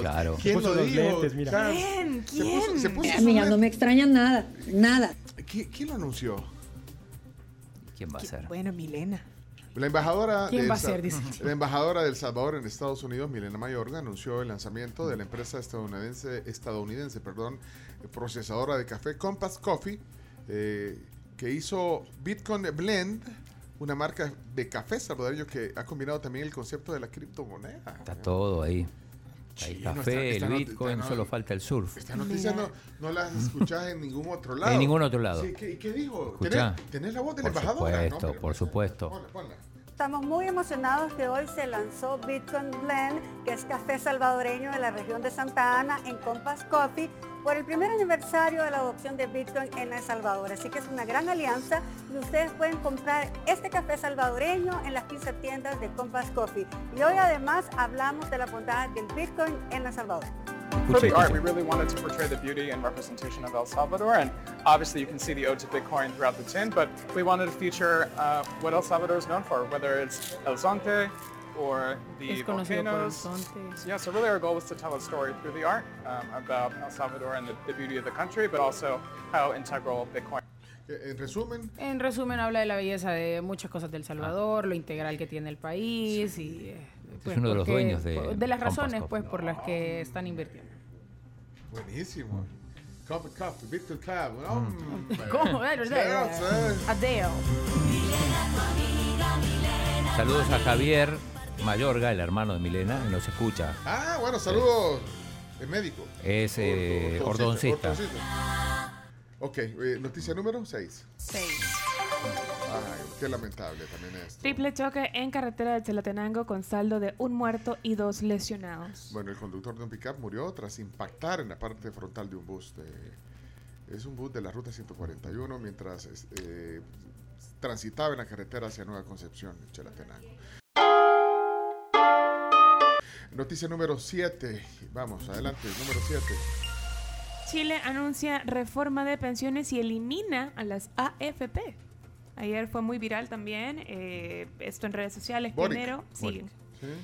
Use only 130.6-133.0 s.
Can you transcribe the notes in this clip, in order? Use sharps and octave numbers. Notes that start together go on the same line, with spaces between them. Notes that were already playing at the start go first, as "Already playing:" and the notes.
D4 F4 G#4 G5
D4 F4 G#4 D5
D#5
D5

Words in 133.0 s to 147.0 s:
Noticia número 7. Vamos, adelante, número 7. Chile anuncia reforma de pensiones y elimina a las AFP. Ayer fue muy viral también eh, esto en redes sociales. Boric. Pionero, sí, Boric. Sí.